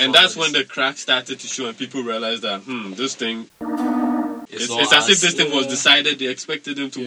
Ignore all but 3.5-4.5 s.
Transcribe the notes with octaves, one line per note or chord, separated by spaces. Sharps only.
A#3 D4 D#4
B3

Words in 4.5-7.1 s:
It's it's, it's as if this thing was decided, they expected him to Yeah.